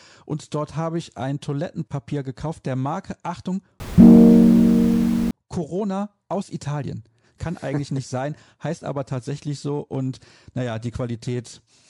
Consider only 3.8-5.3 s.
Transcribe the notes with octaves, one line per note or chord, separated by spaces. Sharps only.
F#3 A#3 D#4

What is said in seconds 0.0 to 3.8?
Und dort habe ich ein Toilettenpapier gekauft der Marke, Achtung,